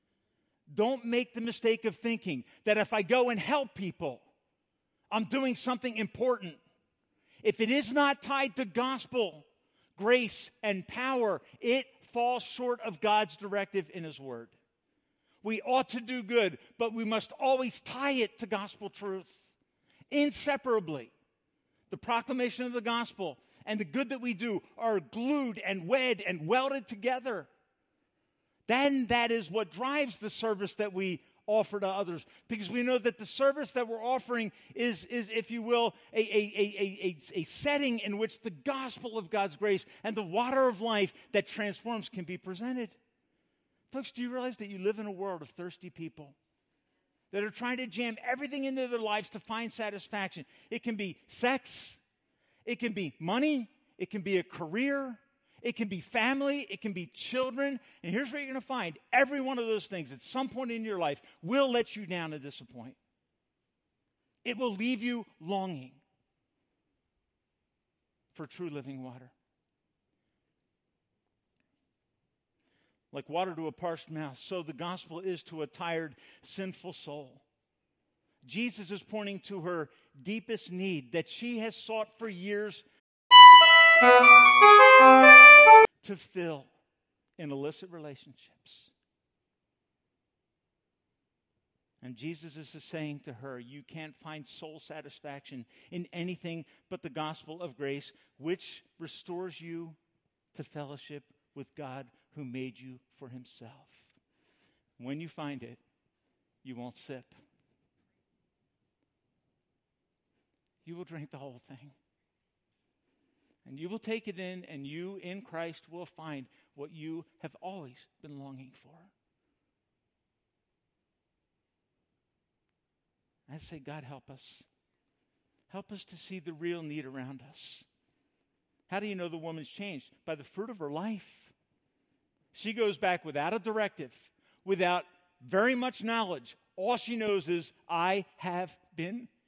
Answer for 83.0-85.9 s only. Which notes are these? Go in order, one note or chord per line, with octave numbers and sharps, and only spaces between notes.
B5
E5
B3
D6
C#6
G#4
C5
C4
D5
A4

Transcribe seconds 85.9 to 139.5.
to fill in illicit relationships. And Jesus is saying to her, You can't find soul satisfaction in anything but the gospel of grace, which restores you to fellowship with God who made you for himself. When you find it, you won't sip. You will drink the whole thing. And you will take it in, and you in Christ will find what you have always been longing for. I say, God, help us. Help us to see the real need around us. How do you know the woman's changed? By the fruit of her life. She goes back without a directive, without very much knowledge. All she knows is, I have been